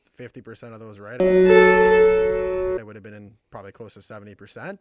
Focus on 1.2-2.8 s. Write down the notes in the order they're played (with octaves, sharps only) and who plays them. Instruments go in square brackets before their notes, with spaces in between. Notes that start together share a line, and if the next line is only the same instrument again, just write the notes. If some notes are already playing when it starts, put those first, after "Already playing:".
Already playing: [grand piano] F#3
[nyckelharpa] A4